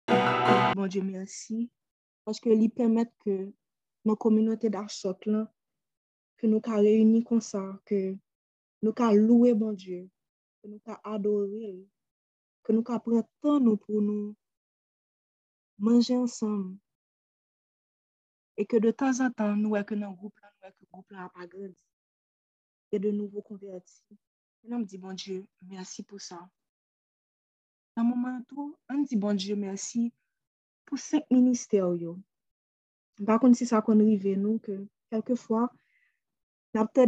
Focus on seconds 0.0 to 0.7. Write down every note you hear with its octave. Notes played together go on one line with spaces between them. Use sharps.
C2 B2 G3 B3
E6
C2 B2 G3 B3 C6